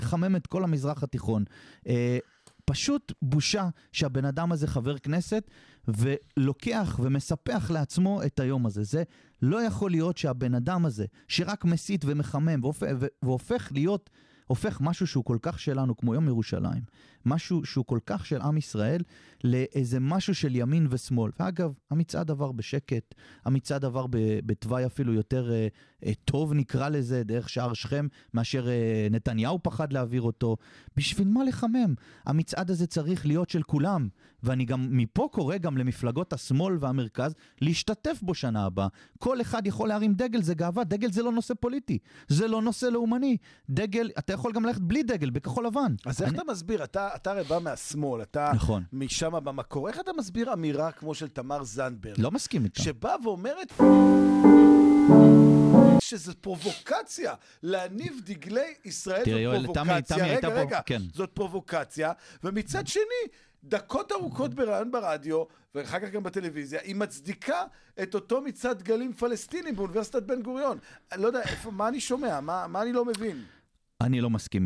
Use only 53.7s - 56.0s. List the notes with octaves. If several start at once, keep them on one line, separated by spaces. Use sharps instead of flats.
G3 B3 D4 G4 C5
G#3 B3 D4 G4 A#4
D3 F#3 A3 D4
F3 A#3 C#4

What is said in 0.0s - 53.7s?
לחמם את כל המזרח התיכון. אה, פשוט בושה שהבן אדם הזה חבר כנסת ולוקח ומספח לעצמו את היום הזה. זה לא יכול להיות שהבן אדם הזה, שרק מסית ומחמם והופך, והופך להיות, הופך משהו שהוא כל כך שלנו, כמו יום ירושלים, משהו שהוא כל כך של עם ישראל, לאיזה משהו של ימין ושמאל. ואגב, המצעד עבר בשקט, המצעד עבר בתוואי אפילו יותר אה, אה, טוב נקרא לזה, דרך שער שכם, מאשר אה, נתניהו פחד להעביר אותו. בשביל מה לחמם? המצעד הזה צריך להיות של כולם, ואני גם מפה קורא גם למפלגות השמאל והמרכז להשתתף בו שנה הבאה. כל אחד יכול להרים דגל, זה גאווה, דגל זה לא נושא פוליטי, זה לא נושא לאומני. דגל, אתה יכול גם ללכת בלי דגל, בכחול לבן. אז איך אתה מסביר? אתה אתה הרי בא מהשמאל, אתה נכון. משם במקור. איך אתה מסביר אמירה כמו של תמר זנדברג? לא מסכים איתה. שבאה ואומרת